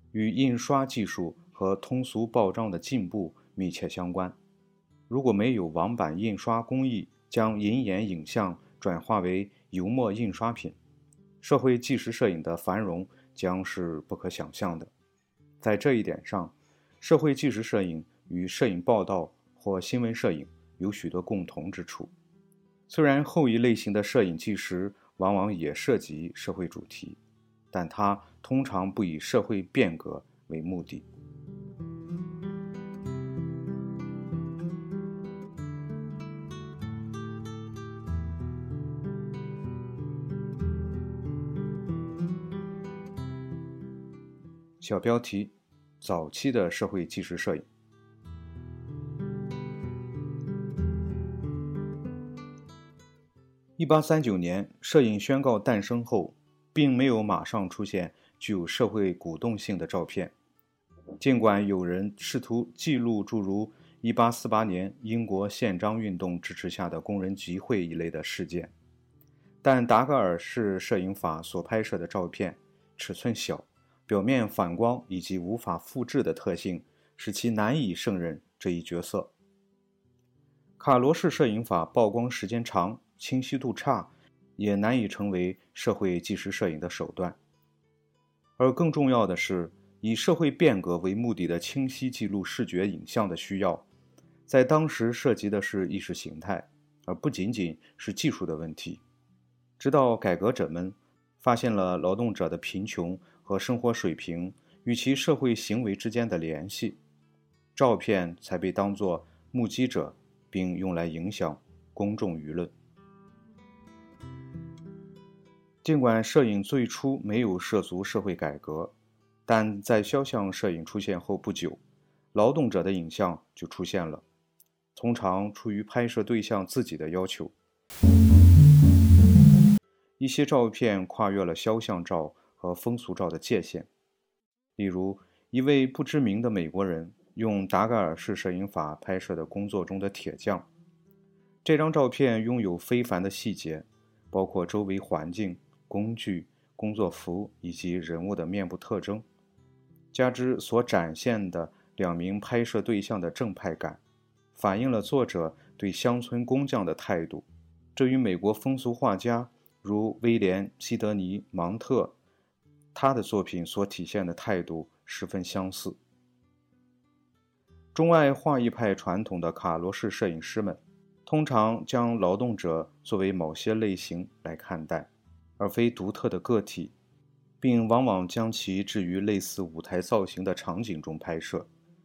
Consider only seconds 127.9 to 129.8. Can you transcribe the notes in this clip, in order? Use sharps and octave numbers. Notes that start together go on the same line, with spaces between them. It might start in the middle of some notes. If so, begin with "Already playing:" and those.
F2 A3 C#4
F2 B3 D4
D3
F2 A3 C#4
F2
F#3 A3
D3 F3 G#3
F3 G#3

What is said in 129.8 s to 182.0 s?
一些照片跨越了肖像照和风俗照的界限，例如。一位不知名的美国人用达盖尔式摄影法拍摄的工作中的铁匠，这张照片拥有非凡的细节，包括周围环境、工具、工作服以及人物的面部特征，加之所展现的两名拍摄对象的正派感，反映了作者对乡村工匠的态度。这与美国风俗画家如威廉·西德尼·芒特他的作品所体现的态度。十分相似。钟爱画意派传统的卡罗式摄影师们，通常将劳动者作为某些类型来看待，而非独特的个体，并往往将其置于类似舞台造型的场景中拍摄，